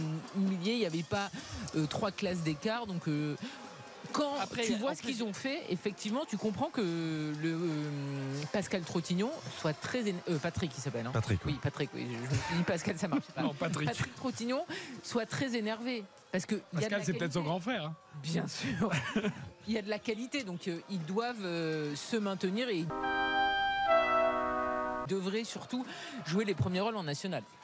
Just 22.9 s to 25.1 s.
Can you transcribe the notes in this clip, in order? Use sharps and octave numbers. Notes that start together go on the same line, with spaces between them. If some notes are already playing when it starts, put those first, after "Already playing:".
Already playing: C4 D#4 G4
G5
B3 D#4 F#4 E5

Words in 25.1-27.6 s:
devraient surtout jouer les premiers rôles en national.